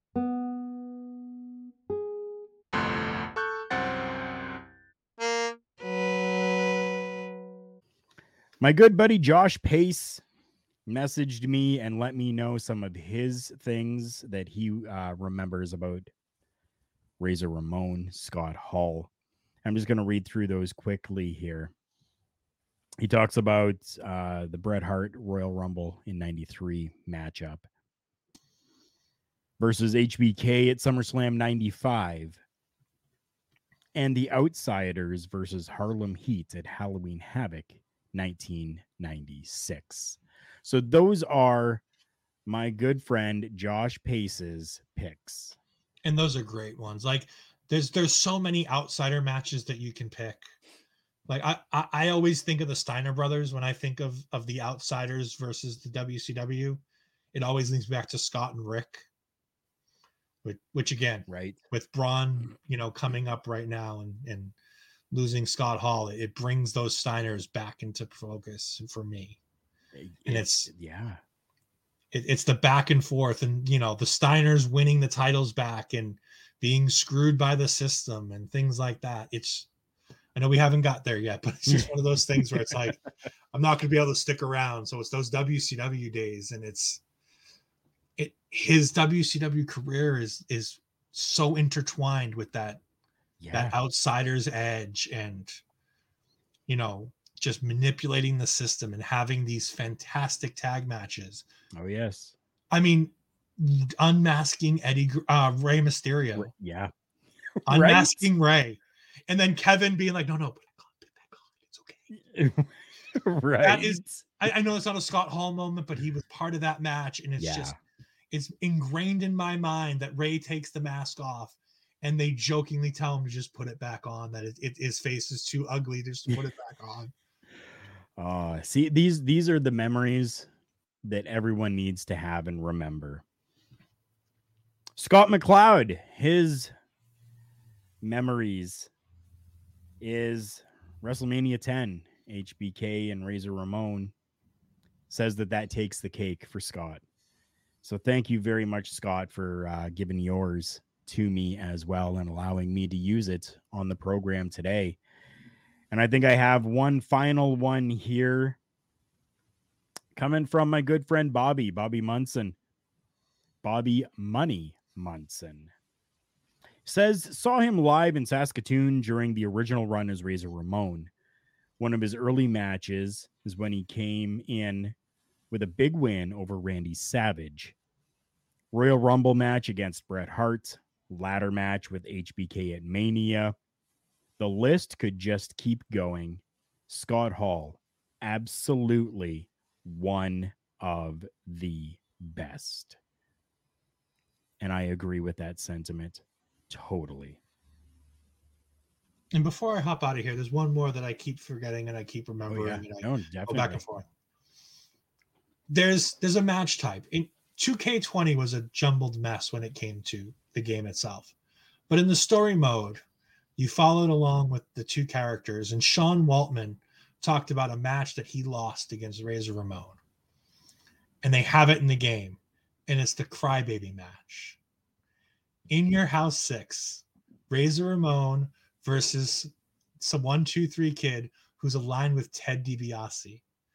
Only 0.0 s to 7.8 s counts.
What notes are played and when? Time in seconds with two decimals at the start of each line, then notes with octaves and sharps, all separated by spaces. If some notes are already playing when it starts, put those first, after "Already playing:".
0.16 B3
1.90 G#4
2.73 G1 C2 F2 A3 C6 F#6
3.36 A4 C#6 F#6 G6
3.70 C2 F#2 C4 C5 F#5 A6
5.20 A#3
5.82 F#3 B4